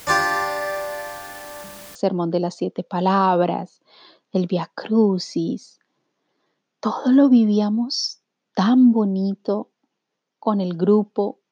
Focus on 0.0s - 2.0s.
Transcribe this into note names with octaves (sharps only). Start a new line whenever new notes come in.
D4 F4 G4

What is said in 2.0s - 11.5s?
sermón de las siete palabras, el via crucis. Todo lo vivíamos tan bonito con el grupo,